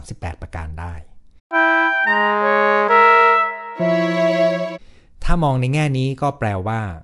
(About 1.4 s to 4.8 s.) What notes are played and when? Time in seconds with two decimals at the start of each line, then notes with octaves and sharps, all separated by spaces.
1.53 E4 G5
2.07 G#3 A#5
2.43 C#5
2.89 A#4 E5
3.80 F3 E4 C#5 E5